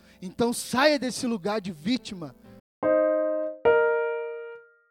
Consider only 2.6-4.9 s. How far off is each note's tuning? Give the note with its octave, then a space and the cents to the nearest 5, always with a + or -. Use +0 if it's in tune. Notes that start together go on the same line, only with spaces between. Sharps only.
D#4 +0 C5 +0
A#4 +0 D#5 -20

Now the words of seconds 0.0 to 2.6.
Então saia desse lugar de vítima,